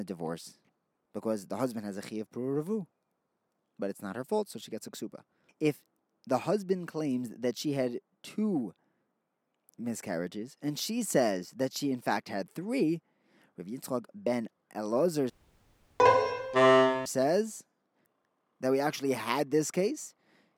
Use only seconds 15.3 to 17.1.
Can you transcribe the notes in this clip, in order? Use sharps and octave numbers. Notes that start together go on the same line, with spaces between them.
B4
C5
C3